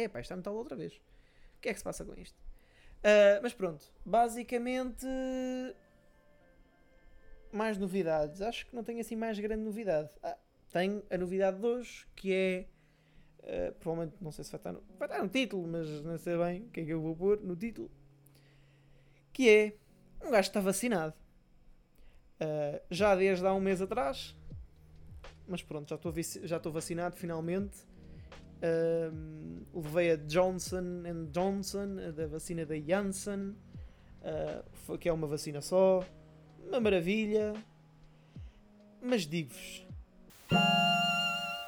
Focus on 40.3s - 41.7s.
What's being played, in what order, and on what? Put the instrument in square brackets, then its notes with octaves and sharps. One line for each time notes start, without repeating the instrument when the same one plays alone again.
[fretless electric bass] E3 F#3 G#3 [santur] D5 F5 G#5 [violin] F6